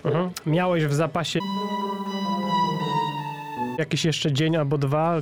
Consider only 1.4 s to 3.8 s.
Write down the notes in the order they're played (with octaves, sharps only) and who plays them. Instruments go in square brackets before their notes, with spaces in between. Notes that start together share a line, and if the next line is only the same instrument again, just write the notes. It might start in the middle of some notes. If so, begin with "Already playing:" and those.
Already playing: [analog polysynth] G3 [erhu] B5
[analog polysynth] G#3
G3
[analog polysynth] G3 [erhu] B5
[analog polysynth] F3
[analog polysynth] E3 [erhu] B5
[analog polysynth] D#3
[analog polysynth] D3 [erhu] A#5
[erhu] A5
[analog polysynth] B2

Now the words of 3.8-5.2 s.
jakiś jeszcze dzień albo dwa,